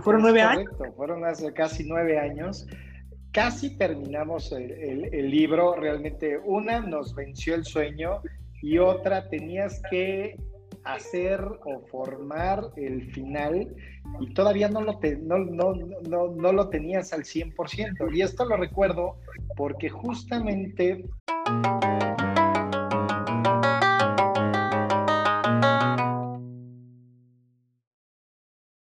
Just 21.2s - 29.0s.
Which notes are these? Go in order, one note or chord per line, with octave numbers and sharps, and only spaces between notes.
E4
A#2 G#4
G3
G#2 G3
A#3
G2 A#3
E4
G#3
C#4
G#2 C#3
G#3
A#2 E3
G3
C#4
G4
G#2 C#4
G3
G#2 C#4
G4
G#2 C#3
G3
D#4
G#3
A#2 G#3
C#4
B2 G#3
B3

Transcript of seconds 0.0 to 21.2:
fueron nueve años. Fueron hace casi nueve años. Casi terminamos el, libro, realmente una nos venció el sueño y otra tenías que hacer o formar el final y todavía no lo, no, no, lo tenías al 100%. Y esto lo recuerdo porque justamente